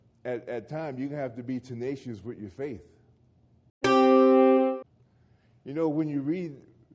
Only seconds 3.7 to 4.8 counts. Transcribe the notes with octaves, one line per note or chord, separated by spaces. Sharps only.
C4 G4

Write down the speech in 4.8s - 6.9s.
You know, when you read,